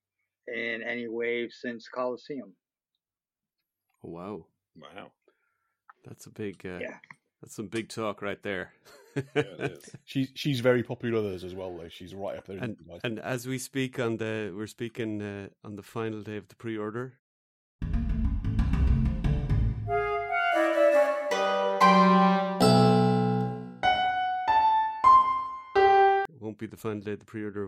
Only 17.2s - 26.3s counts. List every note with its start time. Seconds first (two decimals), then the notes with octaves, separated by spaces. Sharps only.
17.82 E2
17.93 A#3
18.09 A3
18.24 C#4
18.44 A1
18.59 C4
18.73 C2
18.87 A3
19.05 F3
19.24 D3
19.49 A1
19.87 G#4 F5
20.29 F5 F#5
20.53 E4 D5 D#5
20.73 D5 E5
20.91 C#4 D5
21.31 G3 B4 D#5
21.81 F#3 G3 G5 B5 C6
22.61 B1 E5
23.83 F#5
24.48 A5
25.04 C6
25.75 G4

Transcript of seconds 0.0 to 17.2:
in any wave since Coliseum. Oh, wow. Wow, That's a big, uh, Yeah. That's some big talk right there. she's she's very popular with us as well. Though she's right up there. and and as we speak on the we're speaking uh, on the final day of the pre-order